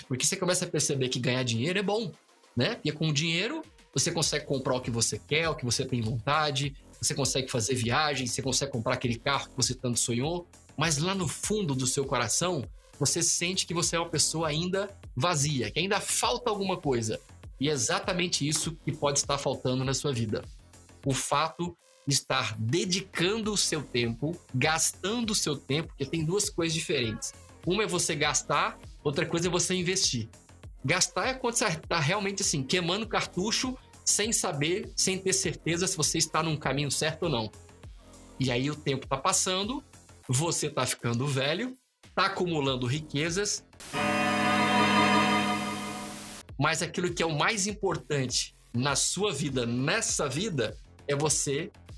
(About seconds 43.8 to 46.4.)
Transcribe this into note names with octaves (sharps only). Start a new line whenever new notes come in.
G#2 D3 B3 C6 D#6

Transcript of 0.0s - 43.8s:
Porque você começa a perceber que ganhar dinheiro é bom, né? E com o dinheiro você consegue comprar o que você quer, o que você tem vontade, você consegue fazer viagens, você consegue comprar aquele carro que você tanto sonhou, mas lá no fundo do seu coração, você sente que você é uma pessoa ainda vazia, que ainda falta alguma coisa. E é exatamente isso que pode estar faltando na sua vida. O fato estar dedicando o seu tempo, gastando o seu tempo, porque tem duas coisas diferentes. Uma é você gastar, outra coisa é você investir. Gastar é quando você está realmente assim, queimando cartucho sem saber, sem ter certeza se você está num caminho certo ou não. E aí o tempo está passando, você está ficando velho, está acumulando riquezas,